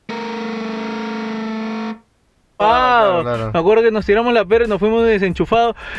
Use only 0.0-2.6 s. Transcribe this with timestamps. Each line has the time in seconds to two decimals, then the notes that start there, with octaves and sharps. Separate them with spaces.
0.10 A3 A#4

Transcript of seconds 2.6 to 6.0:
huevada, claro, claro. Me acuerdo que nos tiramos la pera y nos fuimos desenchufados.